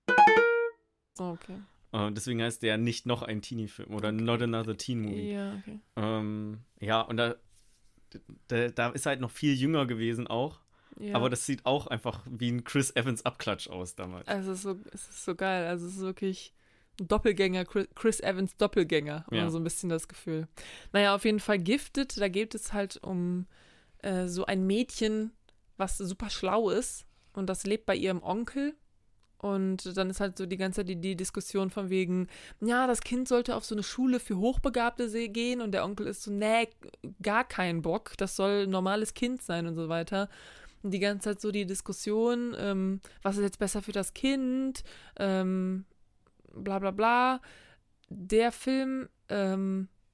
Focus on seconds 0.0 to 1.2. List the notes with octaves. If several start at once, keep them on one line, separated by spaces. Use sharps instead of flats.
B4
G#5
A4
A#4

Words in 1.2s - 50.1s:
so, okay. Äh, deswegen heißt der nicht noch ein Teenie-Film oder Not Another Teen Movie. Ja, okay. Ähm, ja, und da, da, da ist halt noch viel jünger gewesen auch. Ja. Aber das sieht auch einfach wie ein Chris Evans Abklatsch aus damals. also es ist so, es ist so geil. Also es ist wirklich Doppelgänger, Chris- Evans Doppelgänger, Ja. so ein bisschen das Gefühl. Naja, auf jeden Fall Gifted, da geht es halt um äh, so ein Mädchen, was super schlau ist und das lebt bei ihrem Onkel. Und dann ist halt so die ganze Zeit die, die Diskussion von wegen, ja, das Kind sollte auf so eine Schule für Hochbegabte gehen und der Onkel ist so, nee, gar kein Bock, das soll ein normales Kind sein und so weiter. Und die ganze Zeit so die Diskussion, ähm, was ist jetzt besser für das Kind, ähm, bla bla bla. Der Film, ähm,